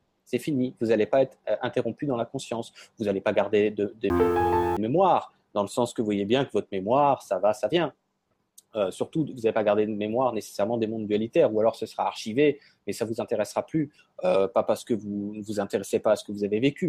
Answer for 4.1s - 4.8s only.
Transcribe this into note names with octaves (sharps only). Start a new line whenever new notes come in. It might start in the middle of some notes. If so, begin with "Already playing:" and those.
Already playing: F2 F3
A4
G#5
A5